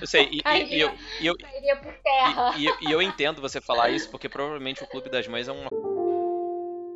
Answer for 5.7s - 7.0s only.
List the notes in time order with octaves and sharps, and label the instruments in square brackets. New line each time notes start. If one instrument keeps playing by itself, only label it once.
[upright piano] A4
G4
F4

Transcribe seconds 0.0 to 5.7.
Eu sei, e, cairia, e, eu, e eu, cairia por terra. E, e, eu entendo você falar isso, porque provavelmente o clube das mães é uma